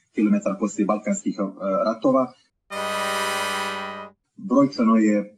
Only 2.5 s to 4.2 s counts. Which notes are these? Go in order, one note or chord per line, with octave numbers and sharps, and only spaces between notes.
G2 G3 G#3 D#5 B5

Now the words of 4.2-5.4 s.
Brojčano je